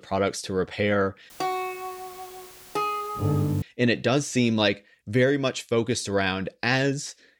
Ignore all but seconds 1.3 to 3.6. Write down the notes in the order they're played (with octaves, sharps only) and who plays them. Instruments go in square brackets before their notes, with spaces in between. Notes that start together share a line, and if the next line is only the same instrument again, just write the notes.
[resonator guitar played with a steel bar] F#4
G#4
[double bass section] G1 G#2 D3